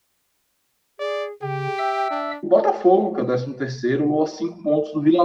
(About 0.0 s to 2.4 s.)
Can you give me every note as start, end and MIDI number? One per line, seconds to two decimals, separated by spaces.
0.99 1.31 68
0.99 1.25 74
1.42 1.68 49
1.42 2.07 67
1.42 2.17 79
1.78 2.31 76
1.78 2.31 88
2.11 2.38 62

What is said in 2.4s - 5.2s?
Botafogo, que é o 13 terceiro, ou 5 pontos do Vila